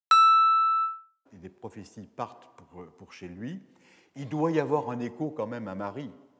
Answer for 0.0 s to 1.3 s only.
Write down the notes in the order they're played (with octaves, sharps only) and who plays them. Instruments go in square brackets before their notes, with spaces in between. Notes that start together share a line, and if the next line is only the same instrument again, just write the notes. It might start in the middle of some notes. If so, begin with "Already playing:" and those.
[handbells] E6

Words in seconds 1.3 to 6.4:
et des prophéties partent pour, pour chez lui, il doit y avoir un écho quand même à Marie,